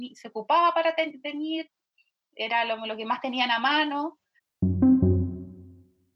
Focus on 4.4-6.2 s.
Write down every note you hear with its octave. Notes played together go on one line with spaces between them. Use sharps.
F#2
C4
F#2